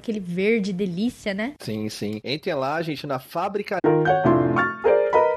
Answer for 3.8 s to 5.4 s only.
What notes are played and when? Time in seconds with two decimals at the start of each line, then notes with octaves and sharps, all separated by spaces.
3.84 D#3 F4 A#4
4.05 C#5 F#5 G6
4.24 F1 A2 D4 E4 F4 C6
4.56 C#6 F6 A6
4.84 G#4 A#4 C5 D5
5.13 A#4 B4 D#5 A#5 B5